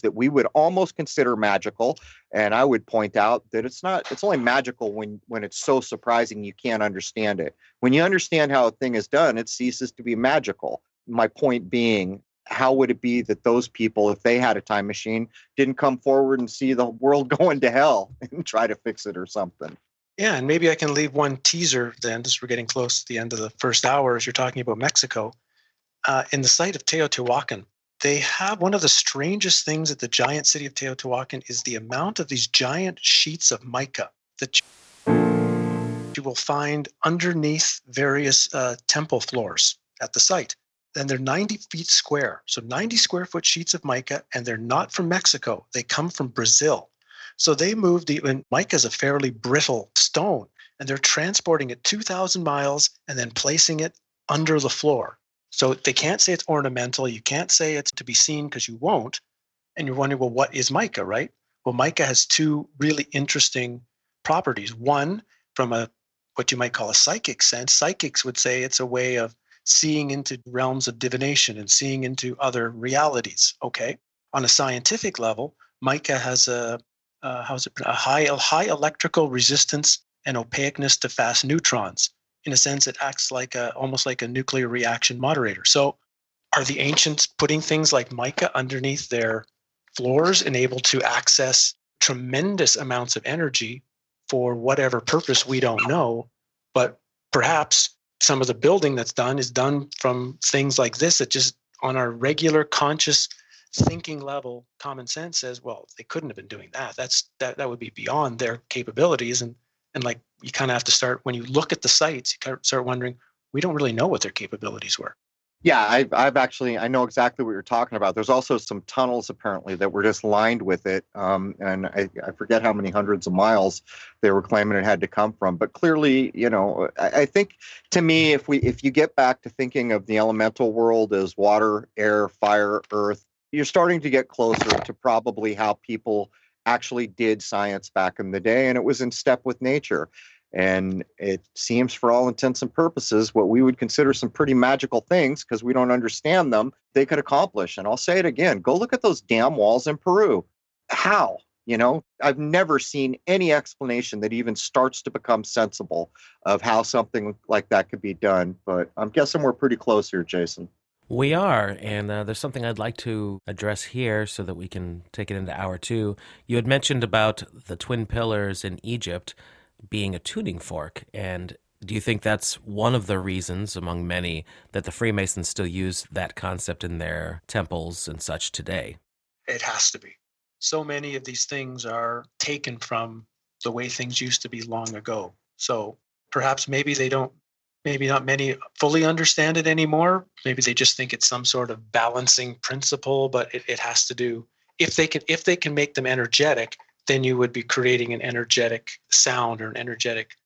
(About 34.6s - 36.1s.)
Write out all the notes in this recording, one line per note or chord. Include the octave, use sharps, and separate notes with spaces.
A#2 D3 F3 A3